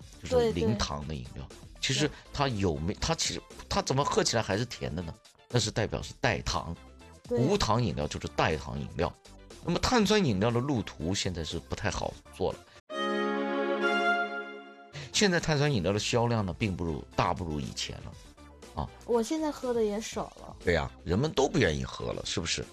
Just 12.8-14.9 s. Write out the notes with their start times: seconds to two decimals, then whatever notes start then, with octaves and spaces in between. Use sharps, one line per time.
12.91 G#3 C#4 F4 D#5
13.80 F5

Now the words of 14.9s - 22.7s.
现在碳酸饮料的销量呢，并不如大不如以前了，啊，我现在喝的也少了。对呀，人们都不愿意喝了，是不是？